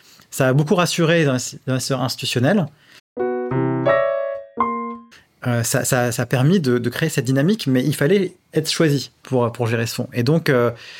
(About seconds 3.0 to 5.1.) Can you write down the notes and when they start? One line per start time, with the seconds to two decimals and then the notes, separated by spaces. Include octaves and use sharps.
3.17 B3 F#4
3.51 C3 E3
3.86 C#5 D5 E5 D6 E6 A#6
4.57 A#3 C6